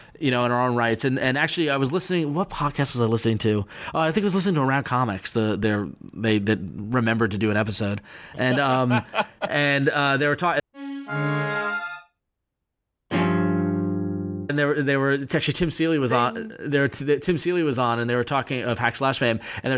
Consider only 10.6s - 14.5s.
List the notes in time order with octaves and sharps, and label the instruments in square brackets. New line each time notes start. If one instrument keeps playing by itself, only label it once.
[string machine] C#4
[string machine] D3 C#5 C#7 [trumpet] G#3 [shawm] F5
[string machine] A5 D#6
[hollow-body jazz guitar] G2 F3 C#4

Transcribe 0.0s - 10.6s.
you know, in our own rights. And and actually, I was listening. What podcast was I listening to? Oh, I think I was listening to Around Comics. The their they that remembered to do an episode, and um and uh, they were talking.